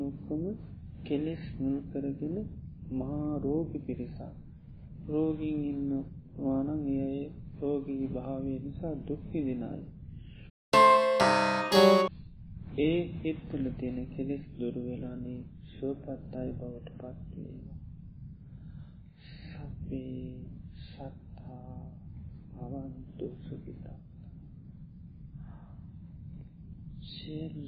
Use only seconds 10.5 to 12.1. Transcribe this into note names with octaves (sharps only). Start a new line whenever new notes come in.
A3 C5
G2 C3 D#4
F#3 G3 G#4 C#5